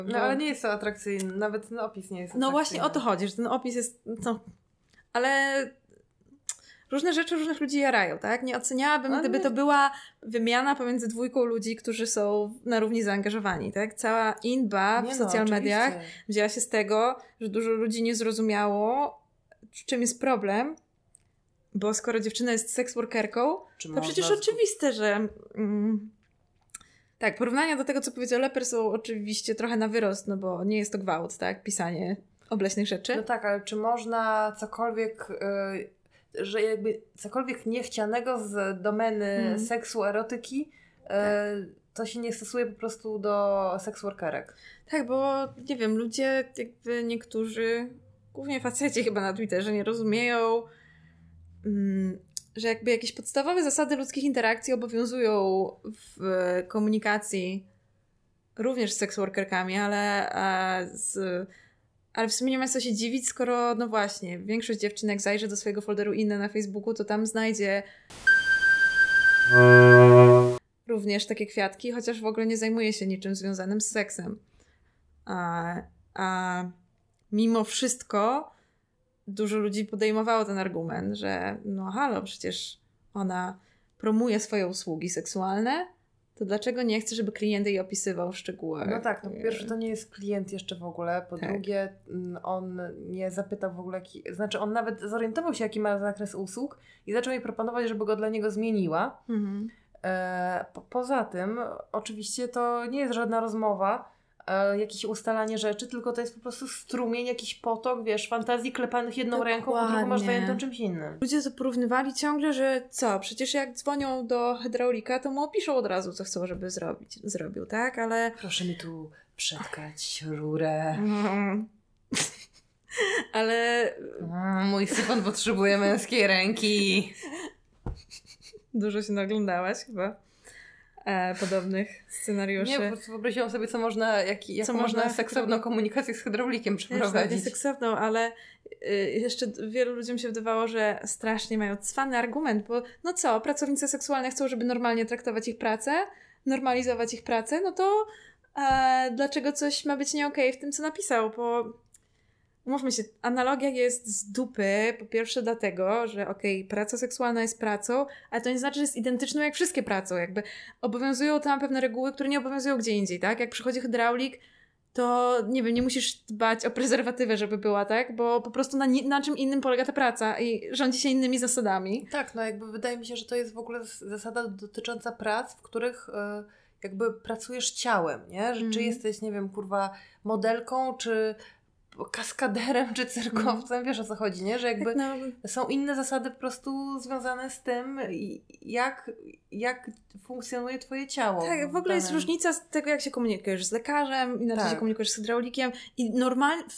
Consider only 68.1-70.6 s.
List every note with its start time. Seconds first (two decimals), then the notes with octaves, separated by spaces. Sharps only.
68.27 G6
69.47 B2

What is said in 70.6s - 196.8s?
również takie kwiatki, chociaż w ogóle nie zajmuje się niczym związanym z seksem. A, a mimo wszystko dużo ludzi podejmowało ten argument, że no halo, przecież ona promuje swoje usługi seksualne, to dlaczego nie chce, żeby klient jej opisywał w szczegółach? No tak, no po pierwsze to nie jest klient jeszcze w ogóle, po tak. drugie mm, on nie zapytał w ogóle, znaczy on nawet zorientował się jaki ma zakres usług i zaczął jej proponować, żeby go dla niego zmieniła. Mhm. E, po, poza tym oczywiście to nie jest żadna rozmowa, jakieś ustalanie rzeczy, tylko to jest po prostu strumień, jakiś potok, wiesz, fantazji klepanych jedną Dokładnie. ręką, a drugą masz zajętą czymś innym. Ludzie to porównywali ciągle, że co, przecież jak dzwonią do hydraulika, to mu opiszą od razu, co chcą, żeby zrobić, zrobił, tak? Ale... Proszę mi tu przetkać rurę. Ale... Mm, mój syfon potrzebuje męskiej ręki. Dużo się naglądałaś chyba e, podobnych scenariuszy. Nie, po prostu wyobraziłam sobie, co można, jak, jaką co można seksowną komunikację z hydraulikiem przeprowadzić. Nie seksowną, ale y, jeszcze wielu ludziom się wydawało, że strasznie mają cwany argument, bo no co, pracownice seksualne chcą, żeby normalnie traktować ich pracę, normalizować ich pracę, no to e, dlaczego coś ma być nie okay w tym, co napisał, bo Umówmy się, analogia jest z dupy, po pierwsze dlatego, że okej, okay, praca seksualna jest pracą, ale to nie znaczy, że jest identyczną jak wszystkie prace. Jakby obowiązują tam pewne reguły, które nie obowiązują gdzie indziej, tak? Jak przychodzi hydraulik, to nie wiem, nie musisz dbać o prezerwatywę, żeby była, tak? Bo po prostu na, na czym innym polega ta praca i rządzi się innymi zasadami. Tak, no jakby wydaje mi się, że to jest w ogóle zasada dotycząca prac, w których... Yy jakby pracujesz ciałem, nie? Że mm. Czy mhm. jesteś, nie wiem, kurwa, modelką, czy kaskaderem czy cyrkowcem, wiesz o co chodzi, nie? Że jakby Tak, no, są inne zasady po prostu związane z tym, jak, jak funkcjonuje twoje ciało. Tak, w ogóle jest różnica z tego, jak się komunikujesz z lekarzem, inaczej Tak. się komunikujesz z hydraulikiem i normal,